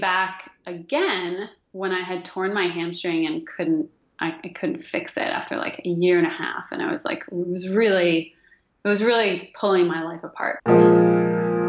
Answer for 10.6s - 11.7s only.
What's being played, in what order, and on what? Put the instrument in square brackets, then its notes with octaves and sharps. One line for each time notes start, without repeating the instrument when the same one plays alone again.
[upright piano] A#2 F3 G#3